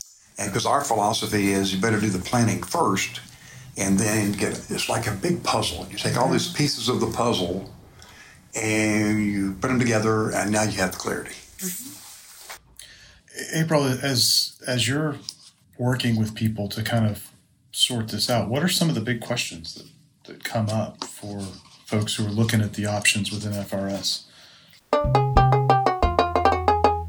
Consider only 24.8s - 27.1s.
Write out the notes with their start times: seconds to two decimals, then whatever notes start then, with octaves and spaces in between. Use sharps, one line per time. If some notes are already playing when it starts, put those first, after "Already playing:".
24.93 D4
25.04 C3
25.15 G#4
25.36 C3 G4
25.52 G#4
25.70 G4
25.86 F#4
26.02 E2 F4
26.19 F4
26.35 F4
26.45 G4
26.52 F#4
26.68 G#4
26.84 G#4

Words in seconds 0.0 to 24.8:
And because our philosophy is you better do the planning first and then get it's like a big puzzle. You take all these pieces of the puzzle and you put them together, and now you have the clarity. Mm-hmm. April, as as you're working with people to kind of sort this out, what are some of the big questions that, that come up for folks who are looking at the options within FRS?